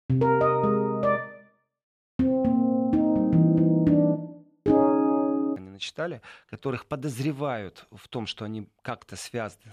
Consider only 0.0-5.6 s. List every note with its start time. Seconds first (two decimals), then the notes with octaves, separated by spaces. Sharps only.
0.10 C3
0.21 A#4
0.41 D#5
0.63 G#3
1.03 D5
2.19 C4
2.45 A#3
2.93 D#4
3.16 G3
3.33 E3
3.57 D#4
3.87 D4
4.66 C#4 D#4 G#4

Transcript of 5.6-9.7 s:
они начитали, которых подозревают в том, что они как-то связаны